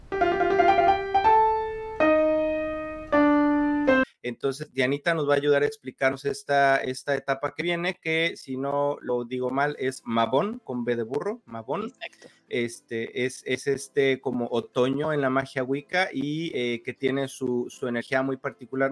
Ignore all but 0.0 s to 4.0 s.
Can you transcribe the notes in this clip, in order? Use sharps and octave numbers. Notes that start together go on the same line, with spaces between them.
G4
F4
G4
F4
G4
F4 F5
G4 G5
F4 F5
G4 G5
G5
A4 A5
D#4 D#5
D4 D5
C4 C5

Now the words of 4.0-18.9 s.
Entonces, Dianita nos va a ayudar a explicarnos esta, esta etapa que viene, que si no lo digo mal, es Mabón, con B de burro, Mabón. Exacto. Este, es, es este como otoño en la magia Wicca y eh, que tiene su, su energía muy particular.